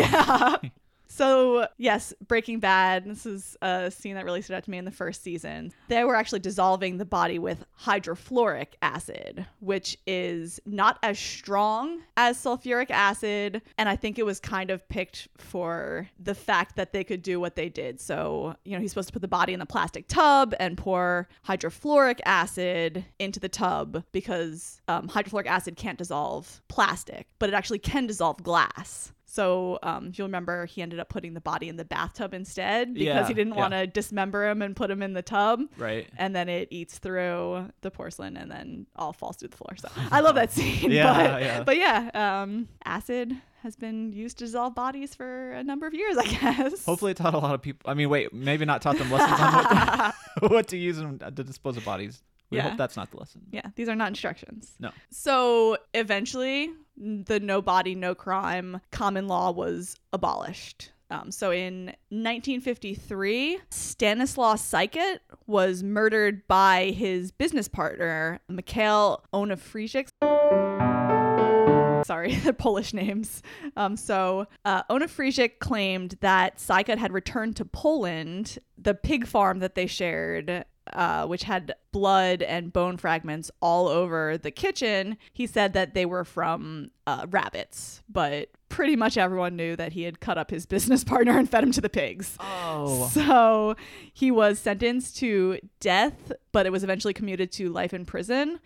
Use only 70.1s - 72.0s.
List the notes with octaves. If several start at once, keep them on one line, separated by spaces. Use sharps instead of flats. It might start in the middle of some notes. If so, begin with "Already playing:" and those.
D4
G3
B2
A4
A3
D3